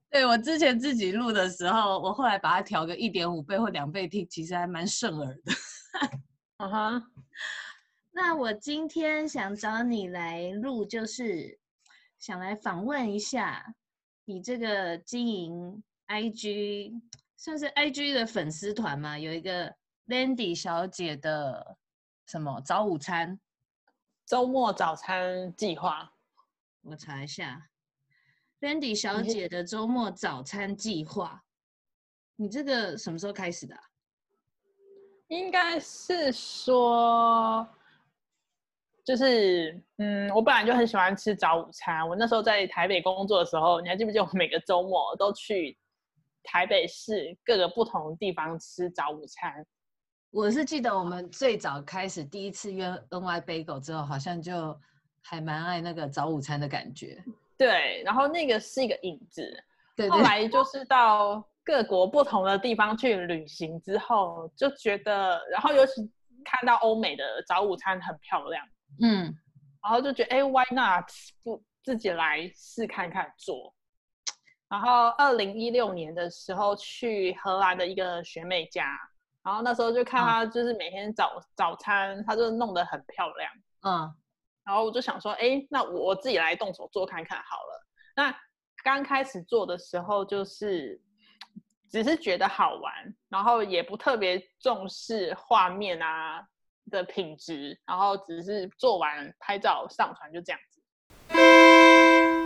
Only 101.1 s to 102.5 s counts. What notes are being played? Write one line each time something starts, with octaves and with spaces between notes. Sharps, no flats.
E4 C5